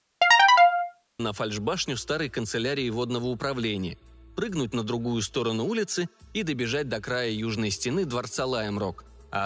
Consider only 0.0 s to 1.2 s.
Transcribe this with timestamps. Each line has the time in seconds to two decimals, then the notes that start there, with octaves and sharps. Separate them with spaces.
0.21 F5
0.30 A#5
0.39 G5
0.48 B5
0.57 F5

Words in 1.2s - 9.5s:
на фальшбашню старой канцелярии водного управления, прыгнуть на другую сторону улицы и добежать до края южной стены дворца Лаймрок. А